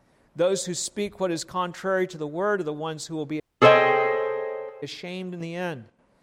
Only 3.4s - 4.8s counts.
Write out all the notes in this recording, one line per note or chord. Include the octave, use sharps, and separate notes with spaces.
G#4 A4 C5 C#5 D#5 G5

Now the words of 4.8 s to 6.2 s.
ashamed in the end.